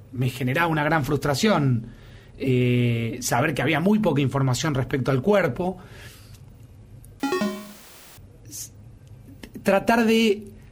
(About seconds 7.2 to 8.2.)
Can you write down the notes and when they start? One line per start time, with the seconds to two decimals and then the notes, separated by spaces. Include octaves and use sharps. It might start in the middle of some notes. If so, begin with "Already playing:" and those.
7.23 C#4
7.32 F#4
7.41 G#3